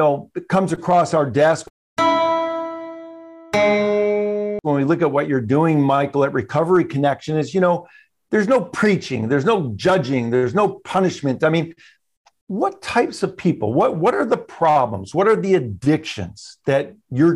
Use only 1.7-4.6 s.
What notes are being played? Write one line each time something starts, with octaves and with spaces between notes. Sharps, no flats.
E4
G#3